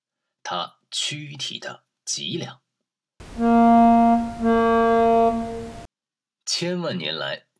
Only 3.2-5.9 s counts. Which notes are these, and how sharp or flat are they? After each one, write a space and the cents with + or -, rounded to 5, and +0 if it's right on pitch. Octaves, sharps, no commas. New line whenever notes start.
A#3 -5
A#3 -30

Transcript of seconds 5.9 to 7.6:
千万年来。